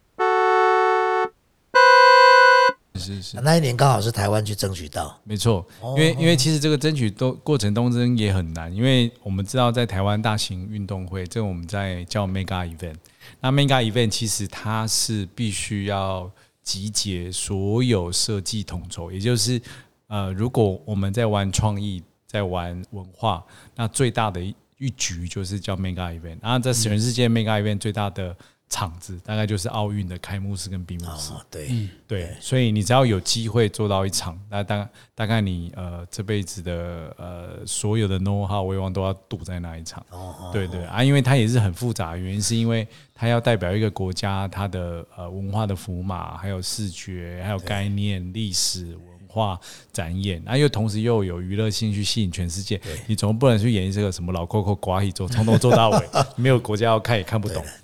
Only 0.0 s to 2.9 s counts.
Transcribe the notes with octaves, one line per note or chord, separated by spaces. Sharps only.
F#4 A4
B4 C5 F#6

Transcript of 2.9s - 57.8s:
是是是。那一年刚好是台湾去争取到，没错，因为因为其实这个争取都过程当中也很难，因为我们知道在台湾大型运动会，这个我们在叫 mega event，那 mega event 其实它是必须要 集结所有设计统筹，也就是呃，如果我们在玩创意，在玩文化，那最大的 一一局就是叫 mega event，然后在全世界 mega event 最大的 场子大概就是奥运的开幕式跟闭幕式。啊，对，对，所以你只要有机会做到一场，那大大概你呃这辈子的呃所有的 know how 威望都要赌在那一场。对对啊，因为它也是很复杂，原因是因为它要代表一个国家它的呃文化的符码，还有视觉，还有概念、历史文化展演，啊，又同时又有娱乐性去吸引全世界。你总不能去演绎这个什么老 Coco 寡语做，从头做到尾， 没有国家要看也看不懂，